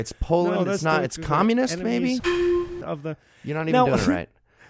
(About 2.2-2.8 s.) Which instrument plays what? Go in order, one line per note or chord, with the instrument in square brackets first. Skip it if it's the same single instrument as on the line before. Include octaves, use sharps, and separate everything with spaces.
[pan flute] F4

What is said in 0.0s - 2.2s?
It's Poland. it's not. the- It's communist, maybe?